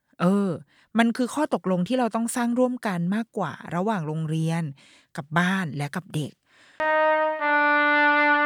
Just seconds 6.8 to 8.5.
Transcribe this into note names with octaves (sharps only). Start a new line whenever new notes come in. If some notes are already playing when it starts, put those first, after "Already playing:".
Already playing: D#4
D4